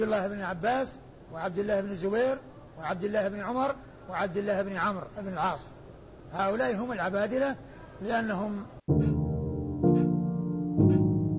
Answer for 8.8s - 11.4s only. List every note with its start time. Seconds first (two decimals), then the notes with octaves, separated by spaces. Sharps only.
8.88 F1 D#2 D3
9.83 D3 F3 A#3 F4
10.77 A#1 G#2 D#3 F#3